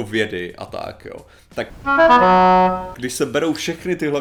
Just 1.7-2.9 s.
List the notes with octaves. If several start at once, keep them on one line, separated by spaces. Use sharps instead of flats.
C#4
E4
B3
F#3